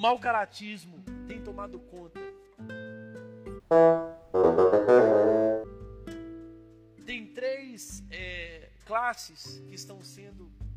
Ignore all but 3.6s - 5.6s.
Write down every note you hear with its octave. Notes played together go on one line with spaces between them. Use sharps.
E3
F#2
E2
F#2
G#2
B2
A2
G#2
A2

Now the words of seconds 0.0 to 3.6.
mau caratismo tem tomado conta.